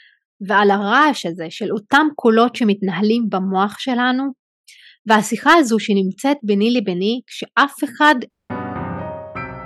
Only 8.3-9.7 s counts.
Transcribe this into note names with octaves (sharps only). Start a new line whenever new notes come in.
G2 B2 G3 B3 C#4
E2 G2 C3 F3
C#5 D#5 A#5
B1 C3 E6 G6 B6 D7